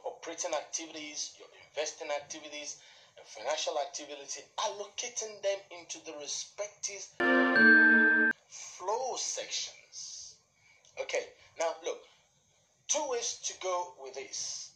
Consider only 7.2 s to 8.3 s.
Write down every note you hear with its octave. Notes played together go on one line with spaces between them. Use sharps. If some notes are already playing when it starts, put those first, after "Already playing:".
Already playing: C4 F4 A#4 D5 A6
A#3 D#4 A4 G6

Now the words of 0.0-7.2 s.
operating activities, your investing activities, and financial activity, allocating them into the respective